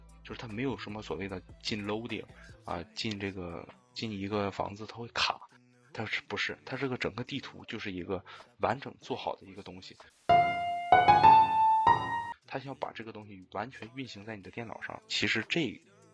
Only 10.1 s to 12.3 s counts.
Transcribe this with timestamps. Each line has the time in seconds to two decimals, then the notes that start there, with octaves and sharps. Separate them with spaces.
10.29 F5
10.92 F#5
11.08 G#5
11.24 A5
11.87 A#5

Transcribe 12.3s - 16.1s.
它想把这个东西完全运行在你的电脑上，其实这